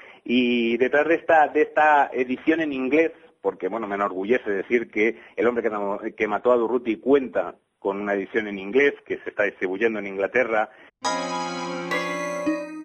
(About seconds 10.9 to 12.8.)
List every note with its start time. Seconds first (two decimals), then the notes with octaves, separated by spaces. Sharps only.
11.05 F3 C4 C#4 D#5 F5 G#5 B5
11.91 D4 B4 C#5 B6 C7
12.46 D#4